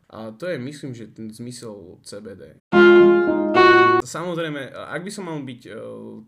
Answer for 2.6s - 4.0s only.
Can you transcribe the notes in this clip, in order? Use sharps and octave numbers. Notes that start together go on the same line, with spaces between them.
G#3 F4
G#3
D#4
A#2 F#4
A#2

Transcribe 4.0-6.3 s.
Samozrejme, ak by som mal byť uh,